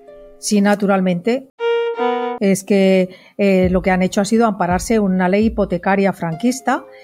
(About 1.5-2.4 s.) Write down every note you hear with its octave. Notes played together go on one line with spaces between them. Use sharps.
A#4
B3 A#4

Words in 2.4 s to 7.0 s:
Es que eh, lo que han hecho ha sido ampararse en una ley hipotecaria franquista